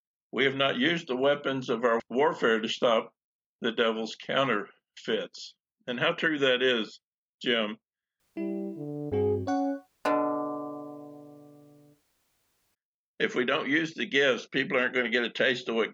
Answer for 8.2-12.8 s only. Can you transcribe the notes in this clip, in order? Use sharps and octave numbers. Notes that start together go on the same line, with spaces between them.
G3 E4
D3
G2 C4 F#4 G#4
C#4 C#5 F#5
B2 D3